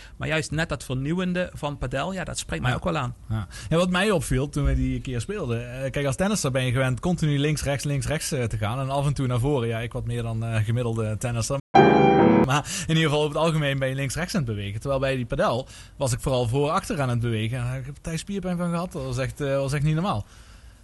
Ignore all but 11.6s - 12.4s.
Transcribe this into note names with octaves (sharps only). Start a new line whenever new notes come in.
D2 C#3 E3 G3 G5
A2 F#3 B3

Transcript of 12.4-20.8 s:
Maar in ieder geval over het algemeen ben je links, rechts aan het bewegen. Terwijl bij die padel was ik vooral voor, achter aan het bewegen. En daar heb ik er spierpijn van gehad. Dat was echt, was echt niet normaal.